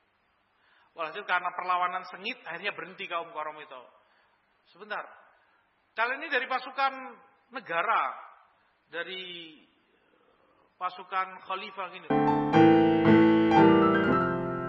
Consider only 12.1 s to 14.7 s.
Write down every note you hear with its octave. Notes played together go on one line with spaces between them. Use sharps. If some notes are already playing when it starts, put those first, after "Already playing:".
Already playing: D3 A3 C4 G5
A5
A2 E3 A#3 G5
A2 E3 A3
G5
A2 E3 G3 A#3 A5
D6
E6
G6
F6
C3 F3 C4 E6
F6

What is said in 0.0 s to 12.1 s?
Walhasil karena perlawanan sengit akhirnya berhenti kaum Koromito. Sebentar. Kalian ini dari pasukan negara, dari pasukan khalifah gini.